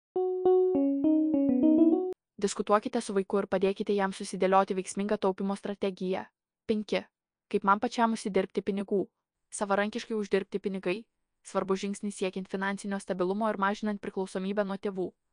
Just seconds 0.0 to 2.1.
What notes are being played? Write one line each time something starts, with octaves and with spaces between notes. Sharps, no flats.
F#4
F#4
C#4
D#4
C#4
B3
D#4
E4
F#4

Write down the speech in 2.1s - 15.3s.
Diskutuokite su vaiku ir padėkite jam susidėlioti veiksmingą taupimo strategiją. 5. Kaip man pačiam užsidirbti pinigų? Savarankiškai uždirbti pinigai- svarbu žingsnis siekiant finansinio stabilumo ir mažinant priklausomybę nuo tėvų.